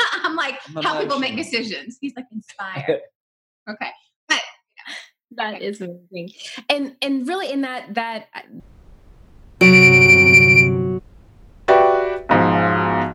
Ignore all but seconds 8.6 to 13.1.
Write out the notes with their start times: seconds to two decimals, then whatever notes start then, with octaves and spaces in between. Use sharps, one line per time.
9.61 G1 C3 F#3 D7
11.68 F#4 G4 B4 D5 E5 G5
12.29 B1 G#2 F3